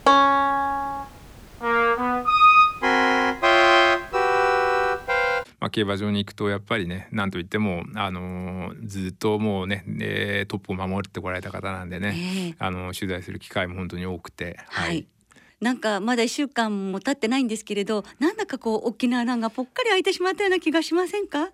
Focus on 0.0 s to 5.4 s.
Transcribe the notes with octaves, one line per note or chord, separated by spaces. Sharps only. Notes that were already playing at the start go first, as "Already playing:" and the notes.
C#4
A#3
B3
D#6
C4 F#4 A#4 G#5 B5 C6
F4 C#5 E5 G5 C6 D#6
F#4 G4 B4 E6
B4 C5 F5 G5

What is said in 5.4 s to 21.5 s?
まあ、競馬場に行くとやっぱりね何といってもあのずっともうね、えー、トップを守ってこられた方なんでね、えー、あの取材する機会も本当に多くてはい、はい なんかまだ1週間も経ってないんですけれどなんだかこう大きな穴がぽっかり開いてしまったような気がしませんか？